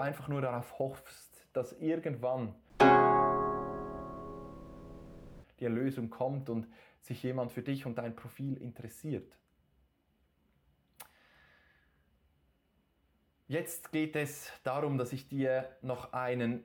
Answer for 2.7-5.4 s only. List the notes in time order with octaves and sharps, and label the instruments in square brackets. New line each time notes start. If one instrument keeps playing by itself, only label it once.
[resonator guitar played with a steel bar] E2 C3 G#3 C#4 F#4 G#4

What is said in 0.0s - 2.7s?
einfach nur darauf hoffst, dass irgendwann